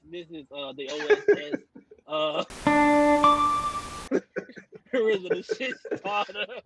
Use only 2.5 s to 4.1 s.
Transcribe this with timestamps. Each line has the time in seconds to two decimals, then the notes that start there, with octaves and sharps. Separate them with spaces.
2.67 D4
3.24 D6